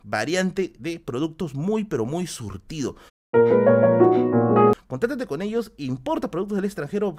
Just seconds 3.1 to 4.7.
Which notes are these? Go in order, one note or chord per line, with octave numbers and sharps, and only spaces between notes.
A#2 A#4
G#3 B4
A#2 C#5
F3 C#5
D#4 F#4
B3
A#2
G#3
G#4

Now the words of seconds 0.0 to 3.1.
variante de productos muy pero muy surtido.